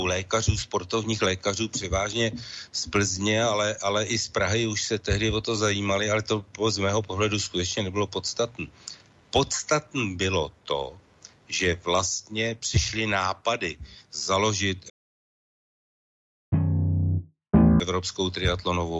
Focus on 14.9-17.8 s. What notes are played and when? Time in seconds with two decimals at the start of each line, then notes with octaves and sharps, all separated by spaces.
16.52 F#2 D#3 C#4
17.54 A1 D#2 A3 B3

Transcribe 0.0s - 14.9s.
lékařů, sportovních lékařů, převážně z Plzně, ale, ale i z Prahy už se tehdy o to zajímali, ale to z mého pohledu skutečně nebylo podstatné. Podstatné bylo to, že vlastně přišly nápady založit